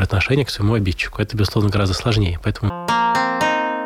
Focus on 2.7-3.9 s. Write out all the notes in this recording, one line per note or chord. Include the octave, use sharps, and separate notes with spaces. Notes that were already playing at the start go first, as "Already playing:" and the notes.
Already playing: F3
A#3
C4
D#4